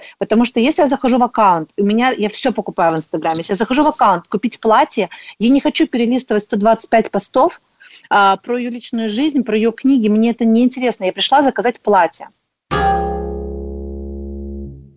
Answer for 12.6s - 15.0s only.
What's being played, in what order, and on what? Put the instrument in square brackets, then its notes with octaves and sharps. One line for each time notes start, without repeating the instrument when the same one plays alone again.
[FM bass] C#2 [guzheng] F3 G4 G#4